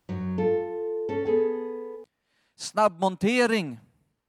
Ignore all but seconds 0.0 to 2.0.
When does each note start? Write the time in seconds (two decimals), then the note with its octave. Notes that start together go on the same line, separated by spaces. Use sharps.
0.09 F#2 F#3
0.38 F4 A4
1.09 C#4 A4
1.25 B3 G#4 A4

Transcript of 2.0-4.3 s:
Snabbmontering.